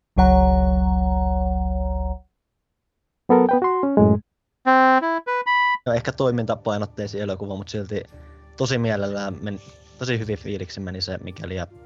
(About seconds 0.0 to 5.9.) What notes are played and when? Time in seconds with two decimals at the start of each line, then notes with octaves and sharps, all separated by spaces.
0.16 G1 C#2 F#3 C#5 F#5 A#5
3.29 F#3 B3 A4 A#4
3.49 B3 B4 G5
3.62 F#4 C6
3.83 C#4
3.97 F#2 A2 G#3
4.66 C4
5.02 E4
5.27 B4
5.46 B5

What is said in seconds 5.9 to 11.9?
ole ehkä toimintapainotteisia elokuva, mutta silti tosi mielellään, meni, tosi hyvin fiiliksi meni se, mikäli ja